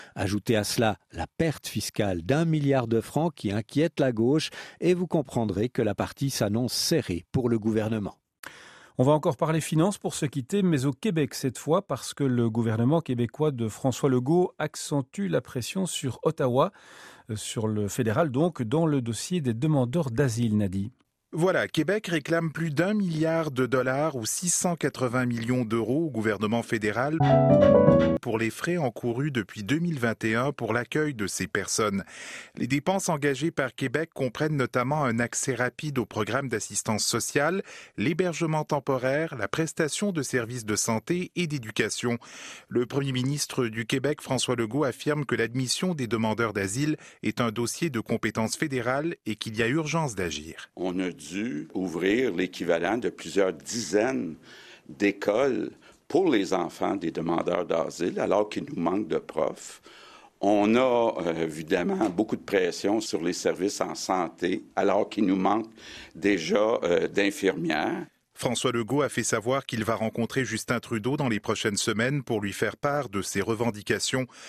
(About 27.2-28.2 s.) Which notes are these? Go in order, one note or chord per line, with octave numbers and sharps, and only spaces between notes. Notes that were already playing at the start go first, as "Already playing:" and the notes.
Already playing: C#3 F#5
B3 E5
G2 D5
C#5
A3
B4
E2 C#5